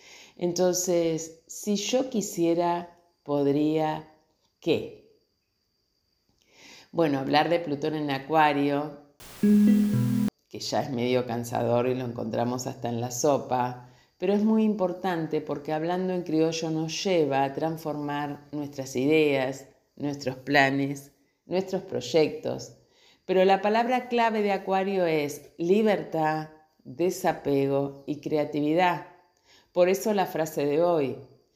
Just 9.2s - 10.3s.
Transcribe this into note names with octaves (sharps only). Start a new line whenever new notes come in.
G#3
B3
B2